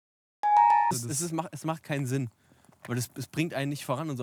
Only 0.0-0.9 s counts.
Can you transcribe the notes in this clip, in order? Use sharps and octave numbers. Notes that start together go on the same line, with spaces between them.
G#5
A#5
A5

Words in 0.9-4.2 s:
es, ist, das- es, ist, macht, es macht keinen Sinn. Aber das, es bringt einen nicht voran und so.